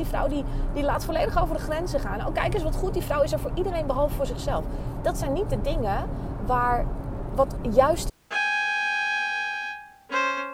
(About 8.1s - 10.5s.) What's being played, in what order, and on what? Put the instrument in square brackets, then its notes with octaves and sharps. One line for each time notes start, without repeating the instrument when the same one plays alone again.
[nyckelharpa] G5 G#5
C#4 C5